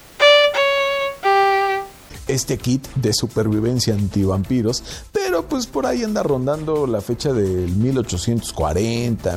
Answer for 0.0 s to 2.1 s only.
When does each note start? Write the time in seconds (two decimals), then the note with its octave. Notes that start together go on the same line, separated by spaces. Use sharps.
0.20 D5
0.55 C#5
1.23 G4